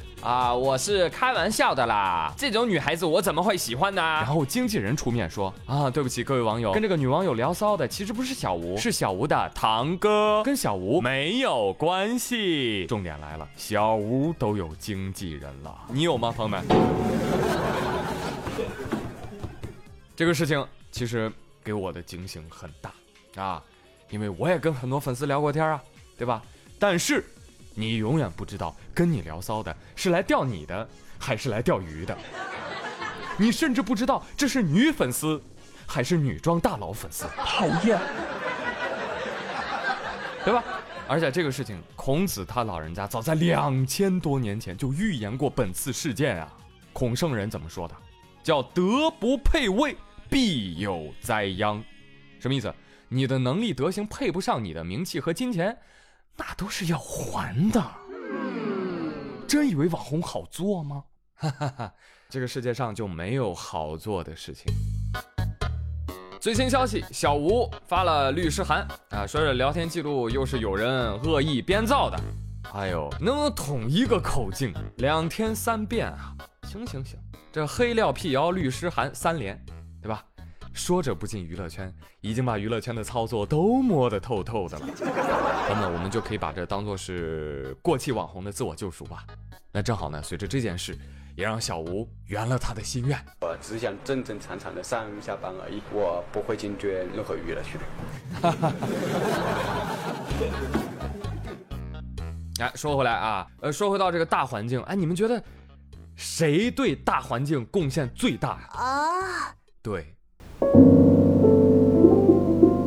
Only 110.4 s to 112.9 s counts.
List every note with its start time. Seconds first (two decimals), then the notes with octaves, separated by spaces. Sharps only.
110.62 C#5
110.73 G1 F2 E3 A#3 C#4 A#4
111.43 A4
111.94 E4
112.04 F4
112.11 G4
112.28 F4
112.45 E4
112.62 F4